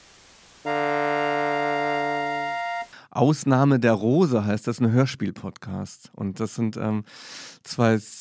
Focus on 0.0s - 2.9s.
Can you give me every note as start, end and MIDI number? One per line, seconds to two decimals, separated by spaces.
0.66 2.53 50
0.66 2.81 77
0.66 2.81 82